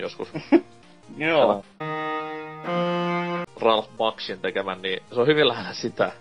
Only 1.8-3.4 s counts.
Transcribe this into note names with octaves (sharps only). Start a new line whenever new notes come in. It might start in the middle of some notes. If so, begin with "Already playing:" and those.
Already playing: D#3
F3